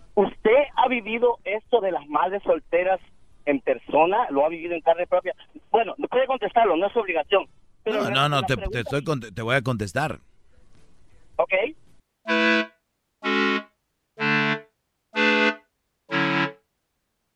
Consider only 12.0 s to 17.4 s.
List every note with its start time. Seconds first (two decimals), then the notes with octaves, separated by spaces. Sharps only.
12.27 A3 E4 B4
13.23 G#3 C#4 F#4 A4
14.19 D3 A3 D4
15.15 A3 D4 G#4 B4
16.10 D3 F#3 C#4 E4